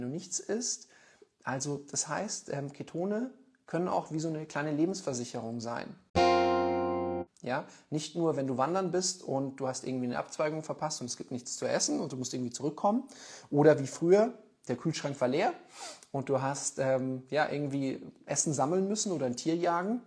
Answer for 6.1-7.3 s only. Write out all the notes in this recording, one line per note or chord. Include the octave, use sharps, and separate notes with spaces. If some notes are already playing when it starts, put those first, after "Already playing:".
F#2 C4 F4 A#4